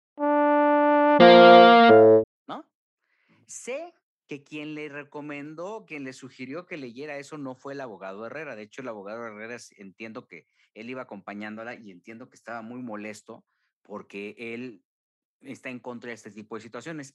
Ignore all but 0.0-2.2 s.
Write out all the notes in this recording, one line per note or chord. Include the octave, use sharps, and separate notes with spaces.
D4
F3 A#3 F5
A2